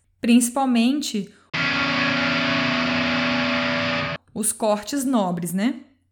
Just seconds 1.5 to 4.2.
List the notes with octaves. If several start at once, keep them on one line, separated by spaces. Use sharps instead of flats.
E2 C#4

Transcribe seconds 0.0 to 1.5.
principalmente